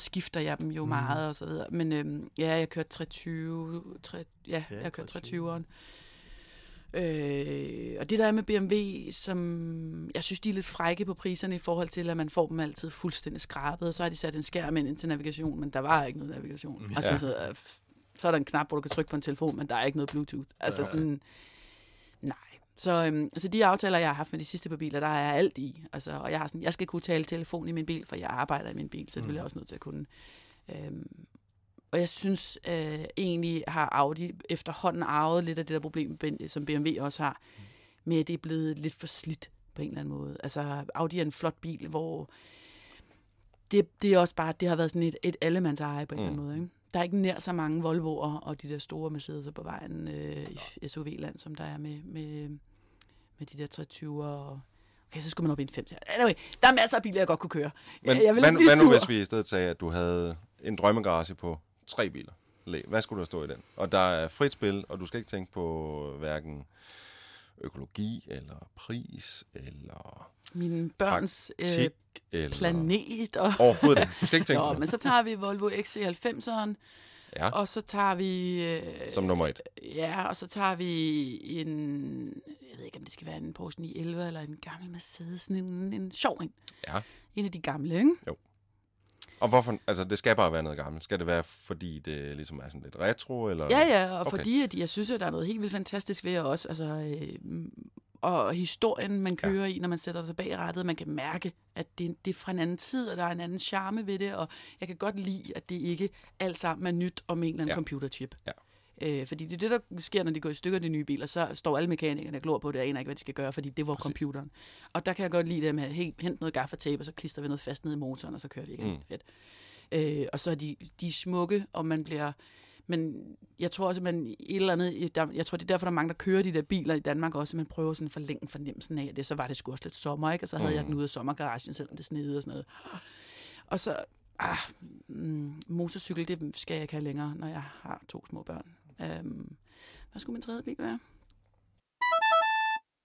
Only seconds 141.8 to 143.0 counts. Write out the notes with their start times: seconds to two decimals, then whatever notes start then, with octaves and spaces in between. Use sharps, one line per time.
142.02 B5
142.12 E5
142.22 A5
142.32 E5
142.42 A5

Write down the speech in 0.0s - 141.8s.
skifter jeg dem jo Mm. meget og så videre. Men øhm, ja, jeg kørte 320, 3, ja, Ja, jeg kørte 320'eren. 320'eren. Øh, og det der er med BMW, som jeg synes, de er lidt frække på priserne i forhold til, at man får dem altid fuldstændig skrabet, og så har de sat en skærm ind til navigation, men der var ikke noget navigation. Ja. Altså, så, øh, så er der en knap, hvor du kan trykke på en telefon, men der er ikke noget Bluetooth. Altså Ja. sådan, nej. Så øhm, altså de aftaler, jeg har haft med de sidste par biler, der er alt i. Altså, og jeg, har sådan, jeg skal kunne tale telefon i min bil, for jeg arbejder i min bil, så det vil jeg også nødt til at kunne. Øhm, og jeg synes øh, egentlig har Audi efterhånden arvet lidt af det der problem, som BMW også har, med at det er blevet lidt for slidt på en eller anden måde. Altså Audi er en flot bil, hvor det, det er også bare, det har været sådan et, et allemands eje på en eller anden måde. Ikke? Der er ikke nær så mange Volvo'er og de der store Mercedes'er på vejen øh, i SUV-land, som der er med, med, med de der 320'er og Okay, så skulle man op i en 5 Anyway, der er masser af biler, jeg godt kunne køre. Men jeg, jeg vil hvad, hvad nu, hvis vi i stedet sagde, at du havde en drømmegarage på tre biler? Le- Hvad skulle der stå i den? Og der er frit spil, og du skal ikke tænke på hverken økologi, eller pris, eller Mine børns øh, tik, eller... planet. Og... Overhovedet ikke. Du skal ikke tænke Nå, men så tager vi Volvo XC90'eren, Ja, og så tager vi... Øh, som nummer et. Ja, og så tager vi en... Jeg ved ikke, om det skal være en Porsche 911 eller en gammel Mercedes. Sådan en, en sjov en. Ja. En af de gamle, ikke? Og hvorfor, altså det skal bare være noget gammelt. Skal det være, fordi det ligesom er sådan lidt retro, eller? Ja, ja, og Okay. fordi at jeg synes, at der er noget helt vildt fantastisk ved også, altså, øh, og historien, man kører ja. i, når man sætter sig bag rattet, man kan mærke, at det, det er fra en anden tid, og der er en anden charme ved det, og jeg kan godt lide, at det ikke alt sammen er nyt om en eller anden ja. computerchip. Ja. Øh, fordi det er det, der sker, når de går i stykker, de nye biler, så står alle mekanikerne og glor på det, og aner ikke, hvad de skal gøre, fordi det var Præcis. Computeren. Og der kan jeg godt lide det med at hey, hente noget gaffatape, og så klister vi noget fast ned i motoren, og så kører det igen. Mm. Fedt. Øh, og så er de, de er smukke, og man bliver... Men jeg tror også, at man et eller andet, der, jeg tror, det er derfor, der er mange, der kører de der biler i Danmark også, at man prøver sådan at forlænge fornemmelsen af, at det, så var det sgu også lidt sommer, ikke? Og så havde mm. jeg den ude af sommergaragen, selvom det snede og sådan noget. Og så, ah, mm, motorcykel, det skal jeg ikke have længere, når jeg har to små børn. Um, hvad skulle min tredje bil være?